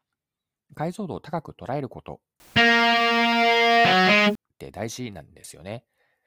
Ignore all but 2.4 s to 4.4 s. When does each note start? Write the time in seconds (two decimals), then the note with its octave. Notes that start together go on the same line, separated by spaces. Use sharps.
2.57 A#3
3.85 F#3
4.07 G#3